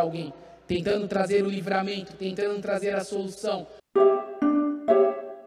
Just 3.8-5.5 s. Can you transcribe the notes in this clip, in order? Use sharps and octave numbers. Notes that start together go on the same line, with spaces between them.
G4 C#5 E5
D4
G4 C#5 E5